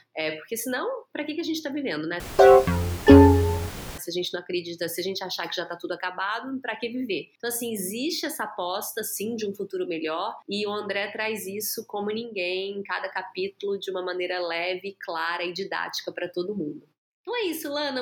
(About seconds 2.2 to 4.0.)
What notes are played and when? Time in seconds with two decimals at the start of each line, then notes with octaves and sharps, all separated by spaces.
2.39 G4 C5 C#5 E5 F#5
2.67 F2
3.07 F2 C#4 G#4 A5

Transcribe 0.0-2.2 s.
É, porque senão, para que, que a gente está vivendo, né?